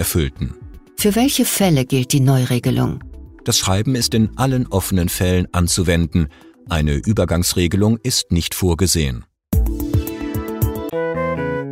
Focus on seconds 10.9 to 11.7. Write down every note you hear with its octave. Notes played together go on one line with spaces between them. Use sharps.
E3 B4
E2 C5
C#3 B4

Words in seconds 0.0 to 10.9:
erfüllten. Für welche Fälle gilt die Neuregelung? Das Schreiben ist in allen offenen Fällen anzuwenden. Eine Übergangsregelung ist nicht vorgesehen.